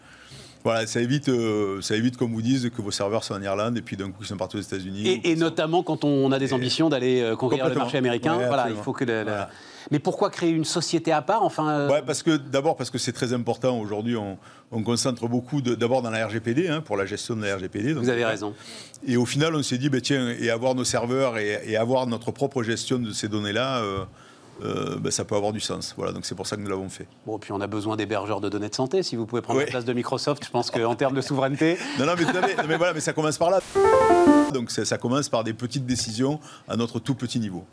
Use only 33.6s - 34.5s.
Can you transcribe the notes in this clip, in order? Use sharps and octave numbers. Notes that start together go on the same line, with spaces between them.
G4
A4
C5
A4
F4
D4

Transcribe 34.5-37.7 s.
Donc ça, commence par des petites décisions à notre tout petit niveau.